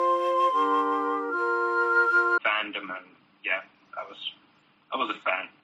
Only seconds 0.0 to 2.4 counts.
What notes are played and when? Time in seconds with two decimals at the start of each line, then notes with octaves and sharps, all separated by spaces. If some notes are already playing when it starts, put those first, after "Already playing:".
Already playing: F4 C5 C6
0.52 D4 G4 A#4
1.30 F4 A#4 F6
2.09 F4 A#4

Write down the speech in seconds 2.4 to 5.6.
fandom and yeah, I was I was a fan.